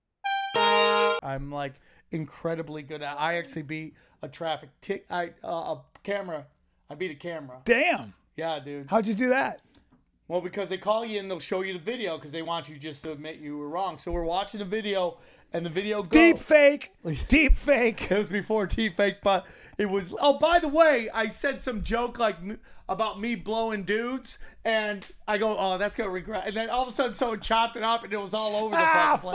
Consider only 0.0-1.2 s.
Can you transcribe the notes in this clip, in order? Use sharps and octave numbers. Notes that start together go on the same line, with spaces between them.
G5
G#3 A#4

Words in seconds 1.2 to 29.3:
I'm like incredibly good at. I actually beat a traffic tick. I uh, a camera. I beat a camera. Damn, Yeah, dude. how'd you do that? Well, because they call you and they'll show you the video because they want you just to admit you were wrong. So we're watching the video, and the video goes. Deep fake, deep fake. It was before deep fake, but it was. Oh, by the way, I said some joke like about me blowing dudes, and I go, "Oh, that's gonna regret." And then all of a sudden, someone chopped it up, and it was all over the Ah, place.